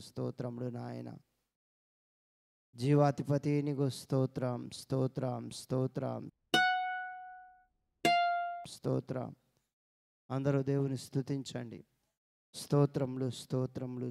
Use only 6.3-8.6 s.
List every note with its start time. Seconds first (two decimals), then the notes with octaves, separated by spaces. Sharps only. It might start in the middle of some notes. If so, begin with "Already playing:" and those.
6.54 F#5
8.05 F5